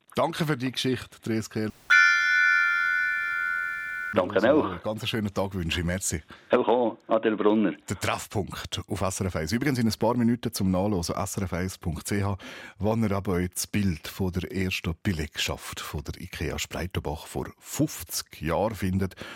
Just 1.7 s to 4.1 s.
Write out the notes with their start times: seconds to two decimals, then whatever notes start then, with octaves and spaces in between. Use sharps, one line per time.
1.90 F6 F#6 A6 C7 D7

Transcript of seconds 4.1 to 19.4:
Danke Also, auch. einen Ganz schönen Tag wünsche ich. Merci. Auch, Adel Brunner. Der Treffpunkt auf SRF 1. Übrigens in ein paar Minuten zum Nachlesen srf1.ch, wann ihr aber euch das Bild von der ersten Belegschaft von der IKEA Spreitenbach vor 50 Jahren findet,